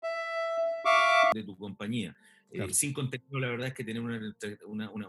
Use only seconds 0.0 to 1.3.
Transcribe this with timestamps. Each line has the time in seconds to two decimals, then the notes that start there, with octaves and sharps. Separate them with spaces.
0.03 E5
0.85 E5 F5 C#6 D6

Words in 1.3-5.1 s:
de tu compañía. Eh, sin contenido, la verdad es que tener una, una,